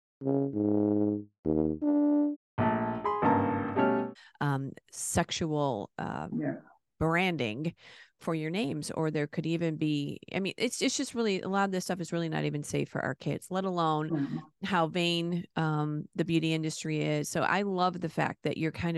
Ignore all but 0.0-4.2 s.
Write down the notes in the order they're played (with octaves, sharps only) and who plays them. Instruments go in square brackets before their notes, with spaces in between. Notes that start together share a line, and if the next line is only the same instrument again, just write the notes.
[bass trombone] C#3
G#2
D#2
D4
[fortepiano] A#1 A#2 A3
G#4 G#5 B5 C6
G#1 G2 C#3 A#3 A5 A#5
B2 G3 A3 C#4 C#5 F6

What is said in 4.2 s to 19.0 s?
um, sexual uh, yeah. branding for your names or there could even be i mean it's it's just really a lot of this stuff is really not even safe for our kids let alone mm-hmm. how vain um, the beauty industry is so i love the fact that you're kind